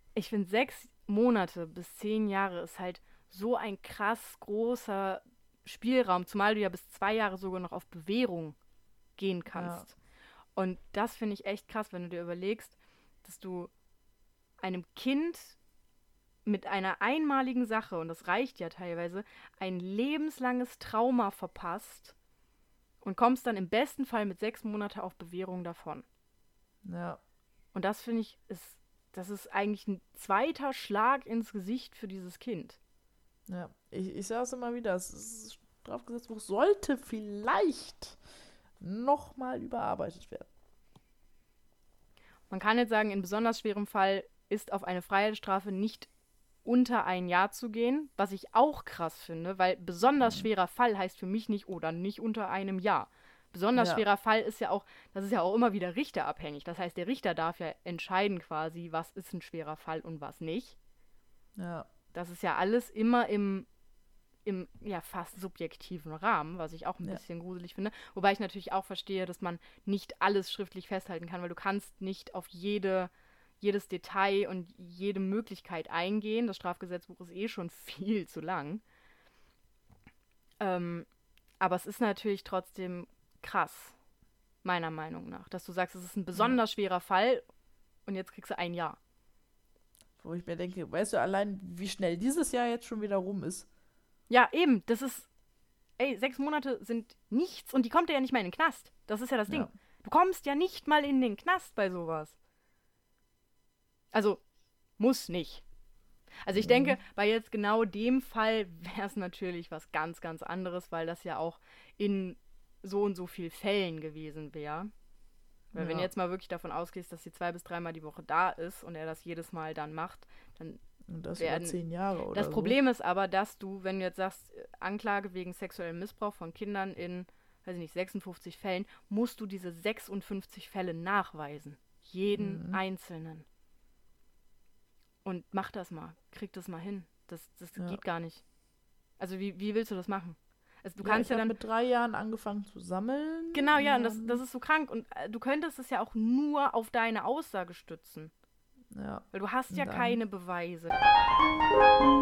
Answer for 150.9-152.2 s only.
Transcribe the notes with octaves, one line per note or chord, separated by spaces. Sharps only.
G5
G#5
A#5
C6
D#4 C#6
A#5
G#4 C5
G#5
C#4 C6